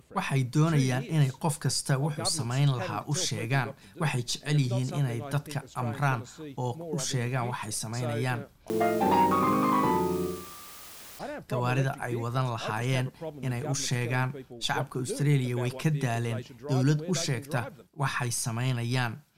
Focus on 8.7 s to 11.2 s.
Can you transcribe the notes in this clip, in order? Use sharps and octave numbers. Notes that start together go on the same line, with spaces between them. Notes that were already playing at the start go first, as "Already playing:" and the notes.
Already playing: A2 F3 A3
D#5 F5
F#2 D#3 G3 C4 G5 A5
G#5 A#5
C#6 D#6
C3 D#3 G#3 C4 C6 D6
C#6 D#6
C6 D6
B5 C#6
F2 D3 F#3 A5 B5